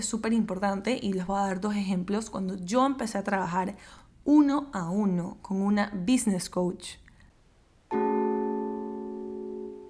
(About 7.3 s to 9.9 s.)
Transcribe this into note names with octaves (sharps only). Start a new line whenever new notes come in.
A3 C#4 F#4 G#4 A5